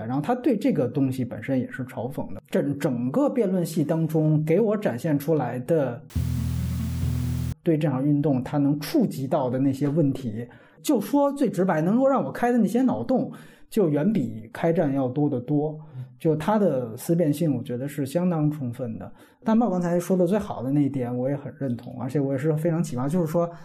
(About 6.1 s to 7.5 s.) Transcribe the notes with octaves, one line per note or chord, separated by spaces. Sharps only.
E2 B2 B3
A3
F#3
F#3
A3
E2 B2 D3
E3